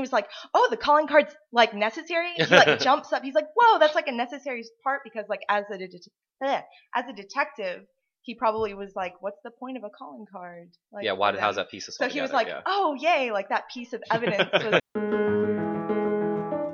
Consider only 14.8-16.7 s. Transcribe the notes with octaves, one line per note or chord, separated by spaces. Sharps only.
G#3
G#3
G#2
G#3
E3
E3
G#3
G#3
E3
E3
D4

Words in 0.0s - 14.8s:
was like, oh, the calling card's like necessary. He like jumps up. He's like, whoa, that's like a necessary part because like as a det- eh, as a detective, he probably was like, what's the point of a calling card? Like, yeah, why did how's that piece of So he was like, oh yay, like that piece of evidence was